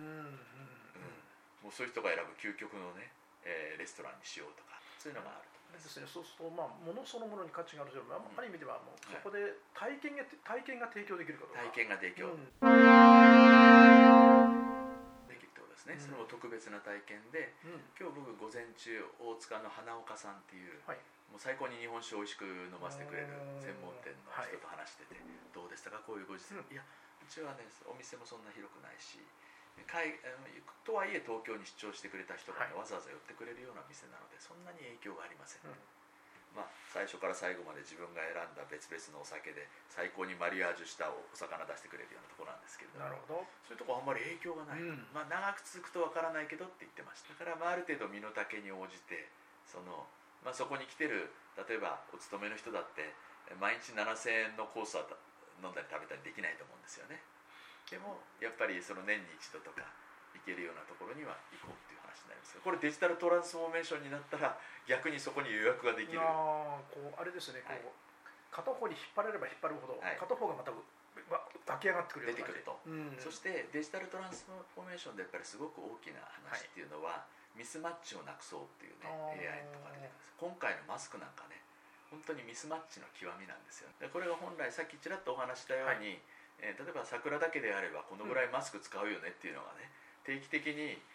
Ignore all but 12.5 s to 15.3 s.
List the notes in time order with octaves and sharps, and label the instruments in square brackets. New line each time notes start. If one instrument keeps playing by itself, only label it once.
[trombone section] A#3 C4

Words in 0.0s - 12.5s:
うん。もうそういう人が選ぶ究極のね、えーレストランにしようとかそういうのがあるとですね、そうすると、まあ、物そのものに価値があるけど、まあうんある意味ではもうはいそこで体験が、体験が提供できるかどうか体験が提供うん。